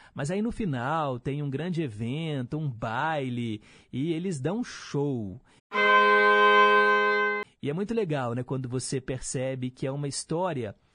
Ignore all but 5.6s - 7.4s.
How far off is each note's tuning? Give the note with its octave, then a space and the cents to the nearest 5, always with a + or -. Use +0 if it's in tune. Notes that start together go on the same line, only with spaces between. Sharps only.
G#3 +0 C5 -25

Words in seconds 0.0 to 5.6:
Mas aí no final tem um grande evento, um baile, e eles dão show.